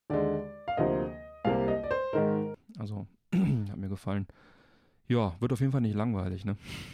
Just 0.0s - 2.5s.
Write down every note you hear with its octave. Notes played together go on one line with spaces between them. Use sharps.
D#2 D3 G#3 D5
F5
D2 C3 F3 A#3 D#5
C2 C3 G3 A#3 F5
D#5
D5
C5
G#2 D#3 G#3 A#4